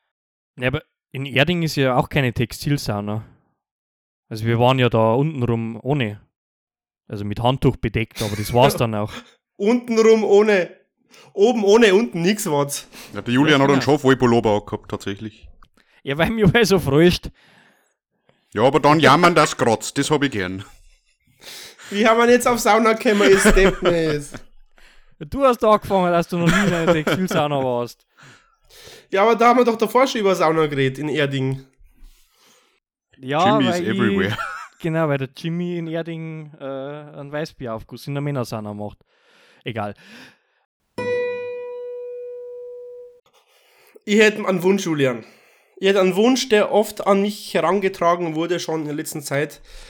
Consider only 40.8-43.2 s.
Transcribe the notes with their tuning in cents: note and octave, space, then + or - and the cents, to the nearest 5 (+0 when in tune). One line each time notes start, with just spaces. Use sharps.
B4 -15